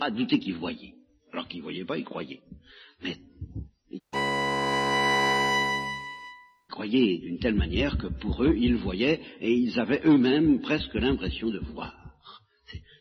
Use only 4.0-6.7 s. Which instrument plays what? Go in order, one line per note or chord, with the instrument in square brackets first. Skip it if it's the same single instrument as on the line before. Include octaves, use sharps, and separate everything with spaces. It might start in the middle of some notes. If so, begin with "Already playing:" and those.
[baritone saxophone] C#2 [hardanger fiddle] B5